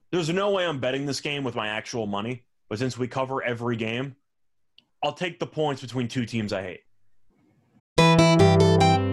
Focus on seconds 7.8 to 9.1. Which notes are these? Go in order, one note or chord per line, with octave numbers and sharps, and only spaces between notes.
E3 B4
E4
G2 G4
A4
C4 G5